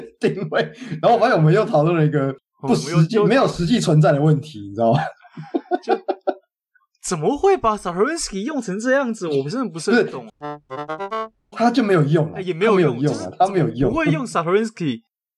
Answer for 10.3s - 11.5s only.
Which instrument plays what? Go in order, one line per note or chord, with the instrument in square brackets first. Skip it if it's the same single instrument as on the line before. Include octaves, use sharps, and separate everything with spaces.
[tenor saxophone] D3
C3
D3
D#3
G3
A3